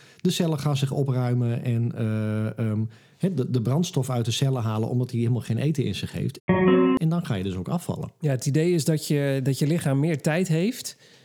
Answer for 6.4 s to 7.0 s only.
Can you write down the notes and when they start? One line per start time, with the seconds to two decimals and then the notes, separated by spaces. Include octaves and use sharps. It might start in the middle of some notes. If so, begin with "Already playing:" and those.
6.49 F#3
6.68 C4